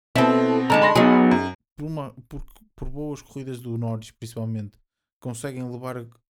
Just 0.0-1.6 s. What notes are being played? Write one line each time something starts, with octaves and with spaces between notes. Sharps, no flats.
B2 B3 C4 E4 A4
D3 G#3 D#4 A5 A#5
B5 C6 A#6
F#3 B3 D#4 G#4
F#2